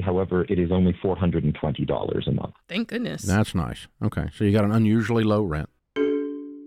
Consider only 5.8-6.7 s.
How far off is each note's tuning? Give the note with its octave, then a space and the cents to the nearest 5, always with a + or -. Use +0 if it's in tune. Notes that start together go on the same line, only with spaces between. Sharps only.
D4 -30 F#4 +30 A4 -35